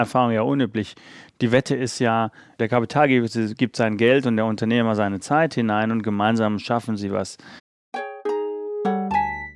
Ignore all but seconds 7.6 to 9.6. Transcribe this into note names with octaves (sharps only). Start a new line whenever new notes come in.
G#4 C#5 G5
D#4 G#4 A#5
G3 A4 C#5 F#5
D2 G#5 A5 B6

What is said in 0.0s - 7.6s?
Erfahrung ja unüblich. Die Wette ist ja, der Kapitalgeber gibt sein Geld und der Unternehmer seine Zeit hinein und gemeinsam schaffen sie was